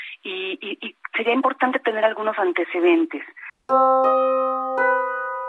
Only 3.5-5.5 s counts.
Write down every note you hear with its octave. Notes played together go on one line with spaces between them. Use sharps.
C4
D#5
B4